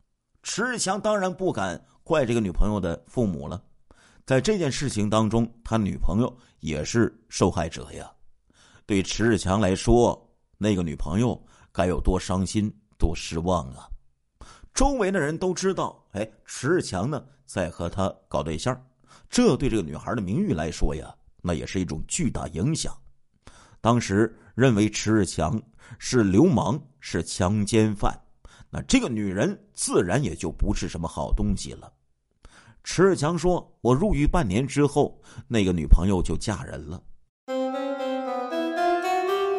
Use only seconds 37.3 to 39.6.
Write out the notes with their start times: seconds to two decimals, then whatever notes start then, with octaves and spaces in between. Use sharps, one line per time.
37.48 C4
37.74 C#4
37.99 C4
38.26 B3
38.51 E4
38.77 F4
39.04 F#4
39.28 G4